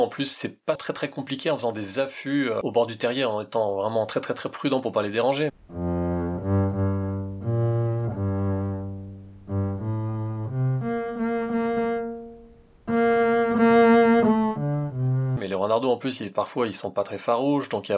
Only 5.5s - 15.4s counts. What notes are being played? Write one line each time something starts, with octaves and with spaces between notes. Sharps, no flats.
F2
G2
G2
A#2
G2
G2
A2
C3
A#3
A#3
A#3
A#3
A#3
A3
D3
C3